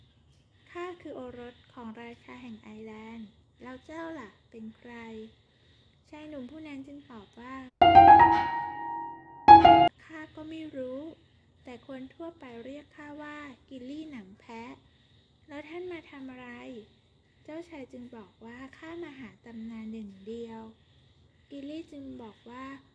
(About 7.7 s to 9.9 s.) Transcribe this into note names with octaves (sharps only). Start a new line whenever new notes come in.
F5
G5
G#5
A#5
G#5
F5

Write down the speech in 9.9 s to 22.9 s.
ข้าก็ไม่รู้แต่คนทั่วไปเรียกข้าว่ากิลลี่หนังแพะแล้วท่านมาทำอะไรเจ้าชายจึงบอกว่าข้ามาหาตำนานหนึ่งเดียวกิลลี่จึงบอกว่า